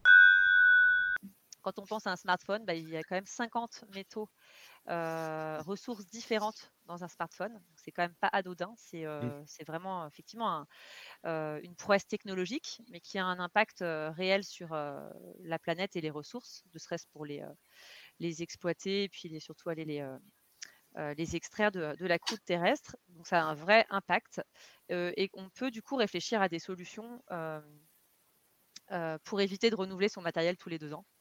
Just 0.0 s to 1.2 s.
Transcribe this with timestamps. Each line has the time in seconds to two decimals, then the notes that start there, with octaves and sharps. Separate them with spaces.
0.05 F#6 G6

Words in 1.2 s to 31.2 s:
quand on pense à un smartphone, bah, il y a quand même 50 métaux, euh, ressources différentes dans un smartphone. C'est quand même pas anodin. C'est euh, c'est vraiment effectivement un, euh, une prouesse technologique, mais qui a un impact réel sur la planète et les ressources, de serait-ce pour les, les exploiter et puis les, surtout aller les, les extraire de, de la croûte terrestre. Donc ça a un vrai impact et on peut du coup réfléchir à des solutions pour éviter de renouveler son matériel tous les deux ans.